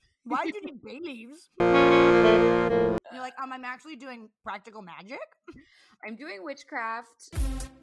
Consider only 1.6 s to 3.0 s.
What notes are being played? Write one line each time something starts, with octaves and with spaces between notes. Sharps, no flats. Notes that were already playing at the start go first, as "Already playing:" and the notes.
Already playing: A#2 F3
C#4
C#4
A#3
A3
A#3
A2 F3 A#3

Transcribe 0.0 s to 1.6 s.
Why do you need bay leaves?